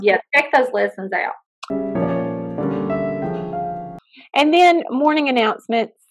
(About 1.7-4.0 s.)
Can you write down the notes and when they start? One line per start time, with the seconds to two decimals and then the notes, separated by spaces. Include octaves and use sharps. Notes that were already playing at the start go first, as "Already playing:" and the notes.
Already playing: C#3 G3 C#4 E5
1.95 A#2 F3 A#3 C#4 C#5
2.02 D5
2.10 C#5
2.58 D3 G3 A#3 C#4 D5
2.90 E5
3.21 C#3 F3 C#4 G5
3.53 F5